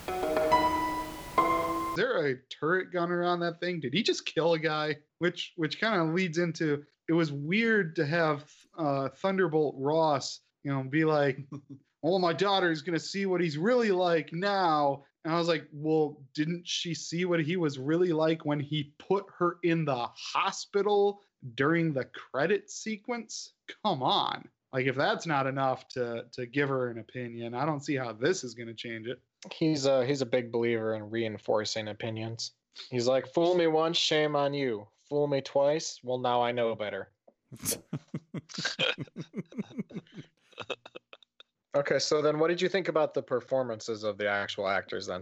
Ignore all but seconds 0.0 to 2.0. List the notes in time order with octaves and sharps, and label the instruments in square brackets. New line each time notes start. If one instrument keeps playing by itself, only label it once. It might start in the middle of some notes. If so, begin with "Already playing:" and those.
[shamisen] F#3
D#3
D#3
[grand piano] B5
[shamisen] E3 [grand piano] C6